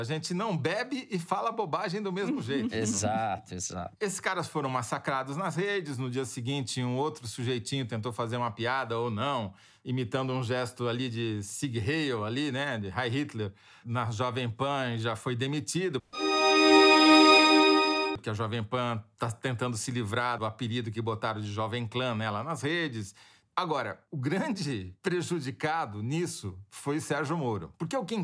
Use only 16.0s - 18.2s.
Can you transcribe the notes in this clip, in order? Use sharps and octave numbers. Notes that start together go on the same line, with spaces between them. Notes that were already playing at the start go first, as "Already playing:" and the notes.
D#4 G4 D#6